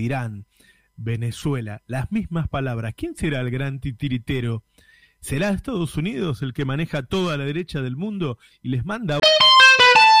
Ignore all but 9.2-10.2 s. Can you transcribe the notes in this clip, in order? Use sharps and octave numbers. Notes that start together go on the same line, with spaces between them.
D#5
C6
C5
B4
A5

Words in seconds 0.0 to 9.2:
Irán, Venezuela, las mismas palabras. ¿Quién será el gran titiritero ¿Será Estados Unidos el que maneja toda la derecha del mundo y les manda